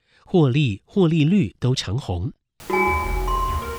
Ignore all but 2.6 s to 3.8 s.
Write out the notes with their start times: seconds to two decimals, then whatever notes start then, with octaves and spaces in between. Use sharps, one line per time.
2.70 G3 F#4 G#5
2.87 D#2
3.04 F1
3.28 C6
3.48 D#2
3.62 A#4